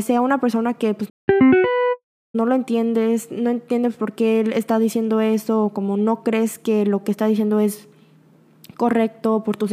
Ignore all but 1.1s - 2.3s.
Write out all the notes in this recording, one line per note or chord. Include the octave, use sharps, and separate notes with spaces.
G4
C4
F#4
B4